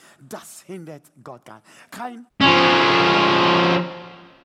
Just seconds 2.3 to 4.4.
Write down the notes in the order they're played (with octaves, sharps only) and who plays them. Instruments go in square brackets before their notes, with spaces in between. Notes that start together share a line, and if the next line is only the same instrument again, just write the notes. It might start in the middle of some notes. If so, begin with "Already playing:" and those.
[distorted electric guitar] F3 C#4